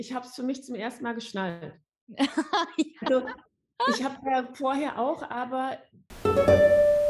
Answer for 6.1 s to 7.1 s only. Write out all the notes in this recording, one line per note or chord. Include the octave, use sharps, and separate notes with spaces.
A4
C#5
D5